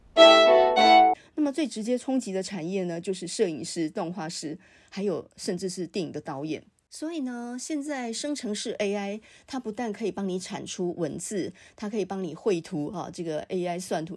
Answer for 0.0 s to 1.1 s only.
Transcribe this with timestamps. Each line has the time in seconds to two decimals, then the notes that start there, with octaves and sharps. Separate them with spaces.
0.17 A3 E4 G4 E5
0.46 B3 F#4 A4
0.77 A3 E4 G4 F#5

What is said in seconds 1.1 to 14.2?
那么最直接冲击的产业呢，就是摄影师、动画师，还有甚至是电影的导演。所以呢，现在生成式 AI 它不但可以帮你产出文字，它可以帮你绘图啊，这个 AI 算图。